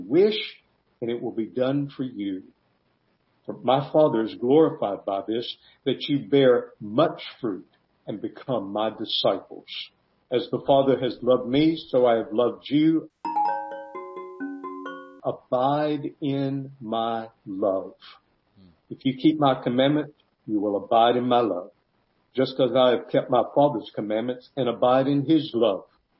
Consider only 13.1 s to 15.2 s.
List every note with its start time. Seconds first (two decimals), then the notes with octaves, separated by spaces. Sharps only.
13.25 D#4 A#5
13.36 G#5
13.45 C#5 A#5
13.71 C#5
13.95 F#4
14.17 F#4
14.40 C#4
14.64 F#4
14.86 C5 C#6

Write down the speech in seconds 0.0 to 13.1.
wish and it will be done for you. For my Father is glorified by this, that you bear much fruit and become my disciples. As the Father has loved me, so I have loved you.